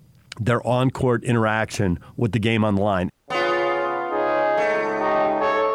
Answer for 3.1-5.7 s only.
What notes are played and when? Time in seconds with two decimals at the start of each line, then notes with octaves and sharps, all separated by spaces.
3.30 C#3 B3 F4
4.11 C#3 D#4 G#4
4.57 C#2 A3
4.99 D#4 G4
5.40 A4 C#5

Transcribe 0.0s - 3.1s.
their on court interaction with the game on the line.